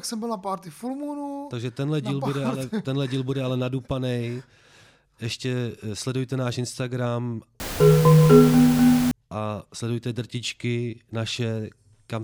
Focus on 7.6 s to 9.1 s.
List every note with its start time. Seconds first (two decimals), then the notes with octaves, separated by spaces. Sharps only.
7.80 D#3 G#4
8.05 D#3
8.30 B3 G#4
8.54 B3
8.79 B3